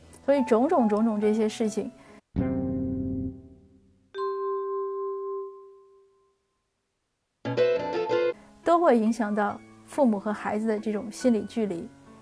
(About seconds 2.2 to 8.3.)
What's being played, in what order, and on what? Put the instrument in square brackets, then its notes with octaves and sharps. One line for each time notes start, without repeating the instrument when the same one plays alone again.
[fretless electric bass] D#1 F#2 C3 C4
[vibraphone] G4 C6
[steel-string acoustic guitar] B2 C#4
F#4 B4 C5 E5
F2 D4
F3 F4 G4 A4
F4 B4 C5